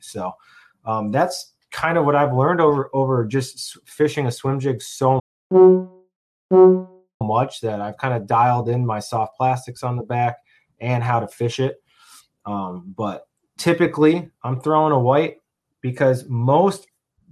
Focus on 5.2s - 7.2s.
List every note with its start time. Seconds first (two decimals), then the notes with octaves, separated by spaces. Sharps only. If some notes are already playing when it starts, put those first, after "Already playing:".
5.52 F#3
6.52 F#3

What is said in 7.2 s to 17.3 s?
much that I've kind of dialed in my soft plastics on the back and how to fish it. Um, but typically, I'm throwing a white because most